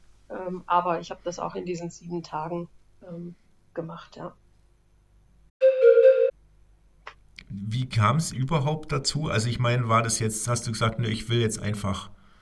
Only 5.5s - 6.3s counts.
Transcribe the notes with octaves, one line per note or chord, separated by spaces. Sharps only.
C5
A#4
C5